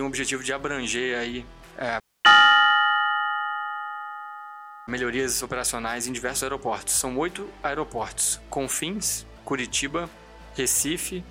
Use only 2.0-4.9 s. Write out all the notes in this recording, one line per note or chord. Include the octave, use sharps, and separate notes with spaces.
G#5 D#6 F6 A6 A#6 F#7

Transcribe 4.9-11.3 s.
melhorias operacionais em diversos aeroportos. São oito aeroportos: Confins, Curitiba, Recife,